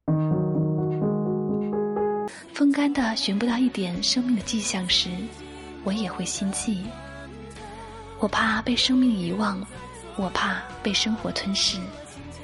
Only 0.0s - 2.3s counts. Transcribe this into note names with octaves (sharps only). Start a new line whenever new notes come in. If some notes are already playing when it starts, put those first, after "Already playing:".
D#3
F#3
D#3
F#4
G#3
F#4
G#3
G#4
G#4